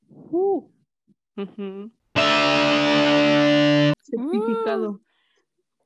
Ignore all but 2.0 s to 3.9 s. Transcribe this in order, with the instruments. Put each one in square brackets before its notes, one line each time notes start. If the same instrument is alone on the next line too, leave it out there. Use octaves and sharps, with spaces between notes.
[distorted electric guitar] D3 E5